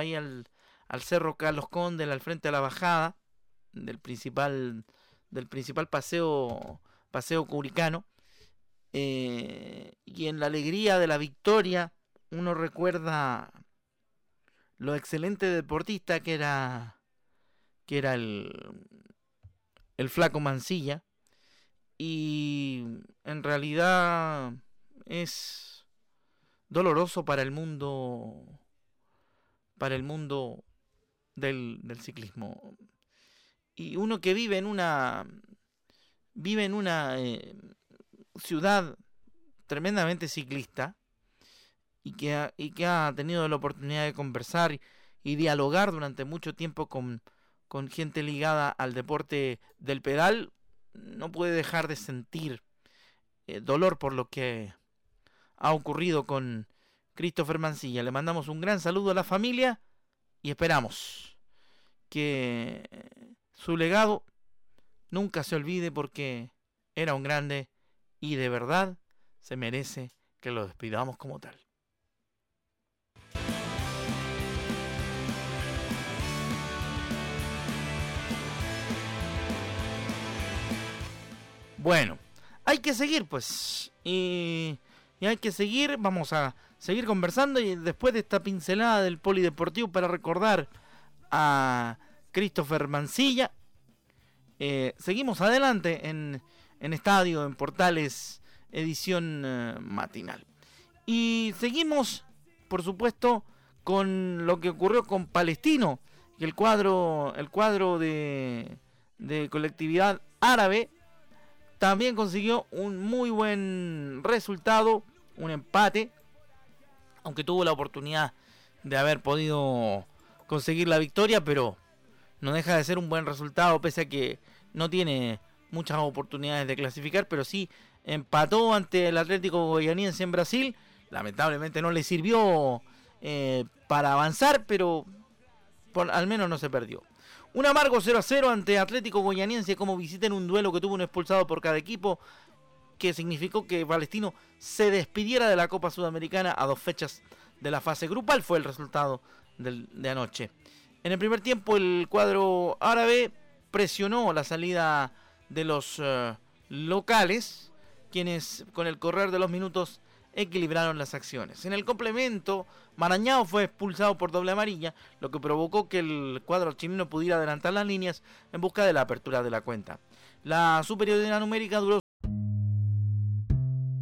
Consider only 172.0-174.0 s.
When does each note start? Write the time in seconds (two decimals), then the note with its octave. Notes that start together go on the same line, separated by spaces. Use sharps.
172.24 G#2
173.50 C3